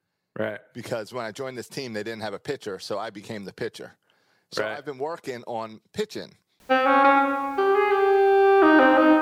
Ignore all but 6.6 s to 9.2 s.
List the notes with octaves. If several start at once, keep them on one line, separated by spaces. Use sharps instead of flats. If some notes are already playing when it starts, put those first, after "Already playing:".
C4
C#4
C#4
G4
G#4
G4
D#4
C4
D#4